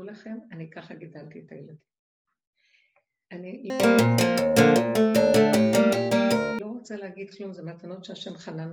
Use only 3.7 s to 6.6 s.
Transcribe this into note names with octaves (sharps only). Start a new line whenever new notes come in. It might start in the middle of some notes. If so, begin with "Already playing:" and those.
Already playing: C4
G3 A#3
A#2
F3 A#3
D#2
D3 F3 A#3
A#2
A3
D#2 D4
D3 A3
A2 G4
G3 A#3
A#2 G4
G3 A#3 G4
D2 A#4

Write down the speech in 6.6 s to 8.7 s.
לא רוצה להגיד כלום, זה מתנות שהשם חנן